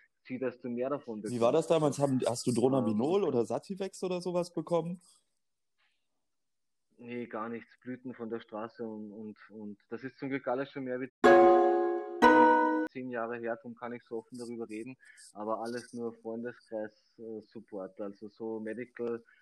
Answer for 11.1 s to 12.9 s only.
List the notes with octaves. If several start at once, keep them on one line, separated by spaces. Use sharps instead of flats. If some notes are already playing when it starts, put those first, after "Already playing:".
F4 G#4 C#5 F#5
D#4 B4 B5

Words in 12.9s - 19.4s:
zehn Jahre her, darum kann ich so offen darüber reden, aber alles nur Freundeskreis-Support, äh, also so Medical